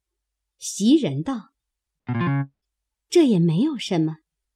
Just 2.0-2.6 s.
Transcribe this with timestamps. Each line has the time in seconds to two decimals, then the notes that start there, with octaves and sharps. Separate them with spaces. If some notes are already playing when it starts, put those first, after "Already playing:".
2.09 B2
2.15 A#2
2.21 F3
2.27 C#3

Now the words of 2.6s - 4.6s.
：“这也没有什么，